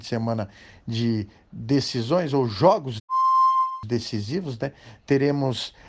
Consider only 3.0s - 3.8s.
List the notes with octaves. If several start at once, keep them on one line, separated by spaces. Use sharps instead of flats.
C6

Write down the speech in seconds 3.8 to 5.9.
decisivos, né? Teremos